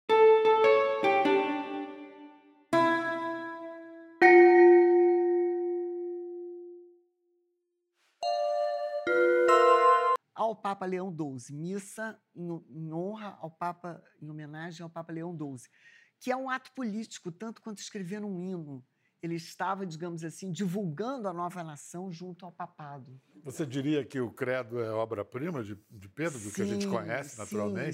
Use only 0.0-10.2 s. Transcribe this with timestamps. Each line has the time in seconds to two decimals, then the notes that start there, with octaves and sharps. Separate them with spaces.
0.09 A4
0.45 A4
0.64 C#5
1.04 G4
1.25 D4
2.73 E4
4.22 F4 F#5 A#6 C#7
8.23 D5 F5
9.07 F4 B4
9.48 F4 A#4 E5 C6 E6